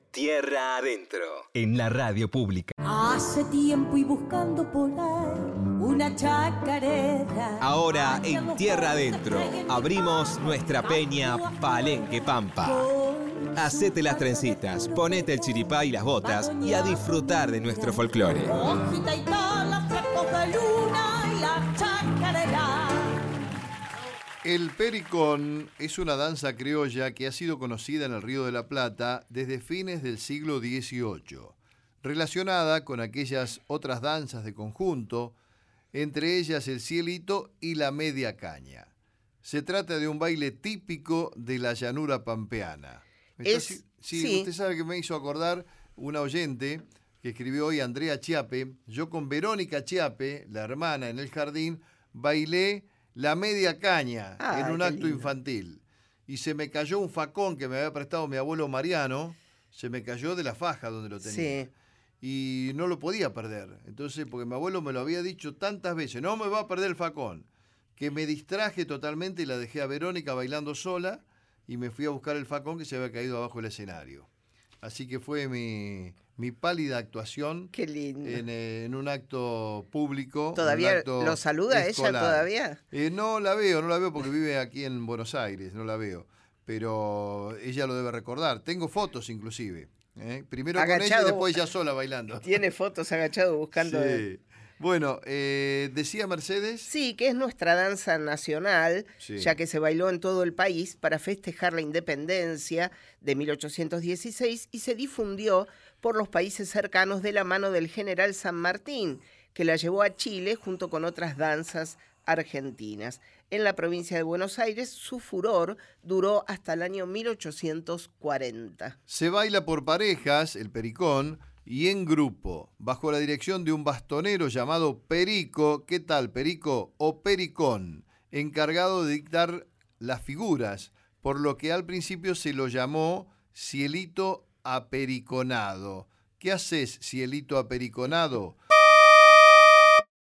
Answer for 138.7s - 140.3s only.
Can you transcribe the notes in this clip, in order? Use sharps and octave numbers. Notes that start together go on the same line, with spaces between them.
D#5 D6